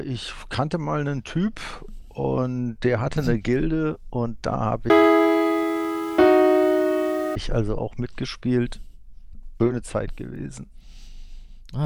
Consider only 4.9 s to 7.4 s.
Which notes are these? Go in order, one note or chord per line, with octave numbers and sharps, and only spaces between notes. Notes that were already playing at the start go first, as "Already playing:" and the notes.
Already playing: E4 G#4
D#4 F#4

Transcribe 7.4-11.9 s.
ich also auch mitgespielt. Schöne Zeit gewesen. Ah,